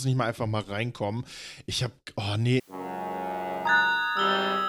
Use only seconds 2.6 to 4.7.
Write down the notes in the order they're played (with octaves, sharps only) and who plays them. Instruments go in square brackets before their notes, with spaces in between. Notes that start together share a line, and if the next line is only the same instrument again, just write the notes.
[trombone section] C#2 F#2
[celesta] A#5 F#6 [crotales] D#6 G#6 A6
[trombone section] G#1 G3 [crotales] E6 G7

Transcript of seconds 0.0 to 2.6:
du nicht mal einfach mal reinkommen? Ich hab, oh nee,